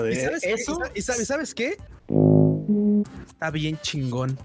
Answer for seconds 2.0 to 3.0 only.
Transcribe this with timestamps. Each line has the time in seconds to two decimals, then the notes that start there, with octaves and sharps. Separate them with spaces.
2.10 G#1
2.69 G#3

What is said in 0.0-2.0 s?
¿Y eh. sabes, qué? Eso, ¿Y sabes, ¿sabes qué?